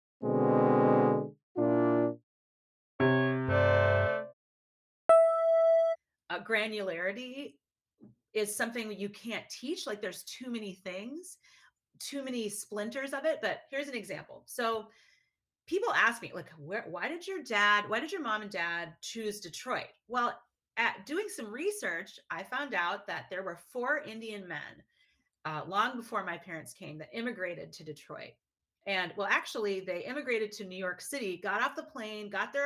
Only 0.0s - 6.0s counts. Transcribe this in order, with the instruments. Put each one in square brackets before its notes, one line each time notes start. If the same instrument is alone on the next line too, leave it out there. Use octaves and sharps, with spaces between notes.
[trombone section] B2 D3 G#3 C4
A#2 D4 E4 F4
[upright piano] C3 [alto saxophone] C#5
[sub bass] G2 [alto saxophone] A3 [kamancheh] C5 D5
[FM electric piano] E5